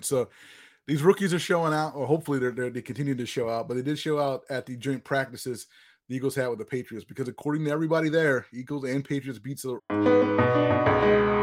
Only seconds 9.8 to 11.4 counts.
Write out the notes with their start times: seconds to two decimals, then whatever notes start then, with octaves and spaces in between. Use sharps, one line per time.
9.90 G#2
10.06 B3
10.22 B3
10.38 B2
10.55 D4
10.70 B2
10.86 C#2
11.02 G#3